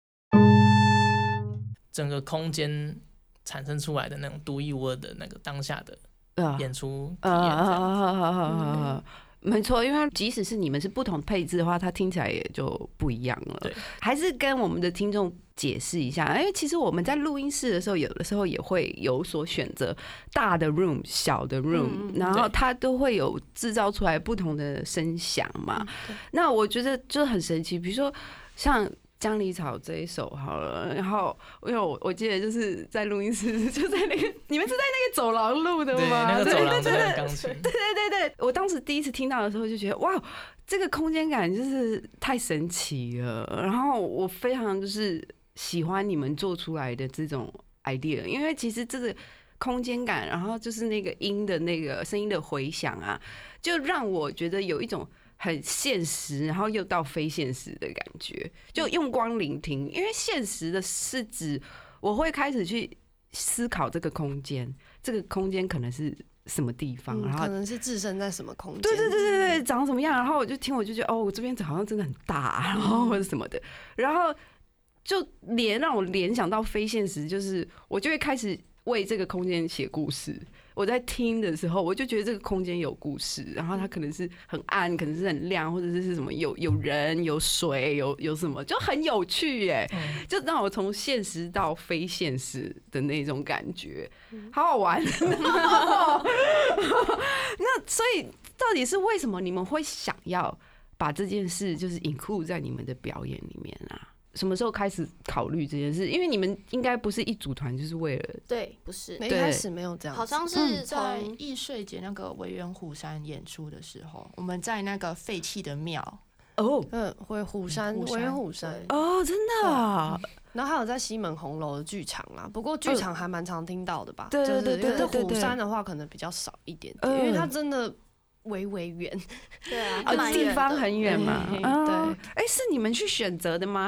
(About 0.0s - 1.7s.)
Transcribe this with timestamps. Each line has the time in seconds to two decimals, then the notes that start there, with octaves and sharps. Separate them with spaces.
0.33 G#2 B2 G#3 A5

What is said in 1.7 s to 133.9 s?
整个空间产生出来的那种独一无二的那个当下的啊演出体啊验。这样啊啊！没错，因为即使是你们是不同配置的话，它听起来也就不一样了。对，还是跟我们的听众解释一下，因为其实我们在录音室的时候，有的时候也会有所选择，大的 room、小的 room，、然后它都会有制造出来不同的声响嘛。那我觉得就很神奇，比如说像。江离草这一首好了，然后因为我我记得就是在录音室，就在那个你们是在那个走廊录的对，吗？那个走廊的对对对对对，我当时第一次听到的时候就觉得哇，这个空间感就是太神奇了。然后我非常就是喜欢你们做出来的这种 idea，因为其实这个 空间感，然后就是那个音的那个声音的回响啊，就让我觉得有一种。很现实，然后又到非现实的感觉，就用光聆听。因为现实的是指我会开始去思考这个空间，这个空间可能是什么地方，嗯然后可能是置身在什么空间？对对对对对，长什么样？然后我就听，我就觉得哦，我这边好像真的很大，然后或者什么的，然后就连让我联想到非现实，就是我就会开始为这个空间写故事。我在听的时候，我就觉得这个空间有故事，然后它可能是很暗，可能是很亮，或者是什么有有人、有水、有有什么，就很有趣耶。嗯就让我从现实到非现实的那种感觉，好好玩。那所以到底是为什么你们会想要 把这件事就是 include 在你们的表演里面啊？什么时候开始考虑这件事？因为你们应该不是一组团，就是为了对，不是，没一开始没有这样，好像嗯是在从易碎节那个维园虎山演出的时候，我们在那个废弃的庙，哦。嗯，回虎山，虎山维园虎山，哦，真的啊、然后还有在西门红楼的剧场啦，不过剧场还蛮常听到的吧？对对对就是因为对对对。虎山的话可能比较少一点嗯。点，因为它真的微微远，对啊， 啊，地方很远嘛。对，哎，是你们去选择的吗？